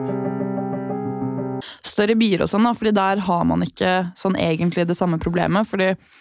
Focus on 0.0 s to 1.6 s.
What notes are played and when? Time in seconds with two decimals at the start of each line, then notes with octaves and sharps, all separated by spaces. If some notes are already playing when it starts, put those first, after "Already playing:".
Already playing: C3 G#4
0.08 G3
0.25 G3
0.40 G3
0.57 G3
0.73 G3
0.89 G3 G#4
1.05 C3
1.21 C3
1.38 G3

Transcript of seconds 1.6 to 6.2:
større byer og sånn, fordi der har man ikke sånn egentlig det samme problemet, fordi